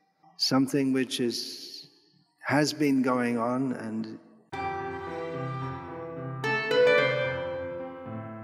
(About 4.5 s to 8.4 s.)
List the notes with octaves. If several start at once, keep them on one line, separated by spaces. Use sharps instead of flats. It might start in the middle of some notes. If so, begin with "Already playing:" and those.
F2 G4
F2
E3
C3
F2
E3
C3
A3 A4
A3 B4
D5
C3 C5
F2
F2
C4
A2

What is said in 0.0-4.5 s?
Something which is has been going on and